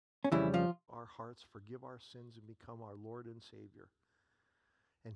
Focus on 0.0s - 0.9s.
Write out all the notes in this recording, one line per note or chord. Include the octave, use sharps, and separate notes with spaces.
C#4
F2 C#3 E3 G3 E4
F3 F4